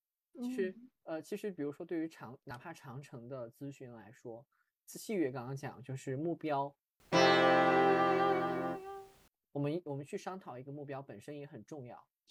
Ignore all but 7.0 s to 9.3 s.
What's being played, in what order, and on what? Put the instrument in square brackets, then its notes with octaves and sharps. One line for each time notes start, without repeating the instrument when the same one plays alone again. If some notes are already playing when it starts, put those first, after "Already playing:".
[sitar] F2 C3 E4 [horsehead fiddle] G4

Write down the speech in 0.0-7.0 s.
其实呃其实比如说对于长哪怕长城的咨询来说，细月刚刚讲就是目标，